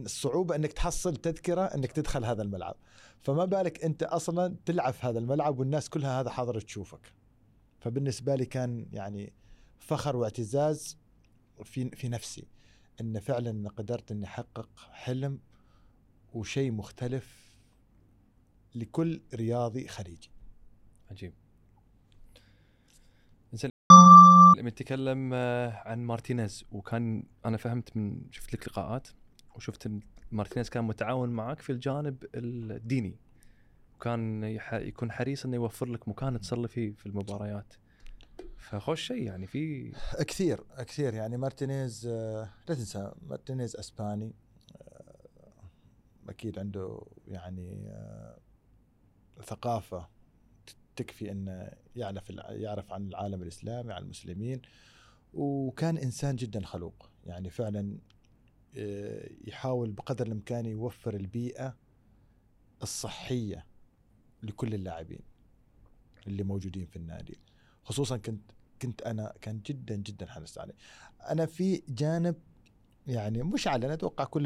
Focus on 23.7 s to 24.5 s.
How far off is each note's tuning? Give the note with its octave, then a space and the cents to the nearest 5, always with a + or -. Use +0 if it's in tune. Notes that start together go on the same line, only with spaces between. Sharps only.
F3 +45 D6 +0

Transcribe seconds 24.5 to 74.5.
لما تتكلم آه، عن مارتينيز وكان أنا فهمت من شفت لك لقاءات وشفت إن مارتينيز كان متعاون معك في الجانب الديني وكان يكون حريص إنه يوفر لك مكان تصلي فيه في المباريات. فخوش شيء يعني في كثير كثير يعني. مارتينيز آه، لا تنسى مارتينيز أسباني آه، أكيد عنده يعني ثقافة تكفي انه يعرف يعرف عن العالم الإسلامي عن المسلمين. وكان إنسان جدا خلوق. يعني فعلا آه، يحاول بقدر الإمكان يوفر البيئة الصحية لكل اللاعبين اللي موجودين في النادي. خصوصا كنت كنت أنا كان جدا جدا حريص عليه. أنا في جانب يعني مش على أنا أتوقع كل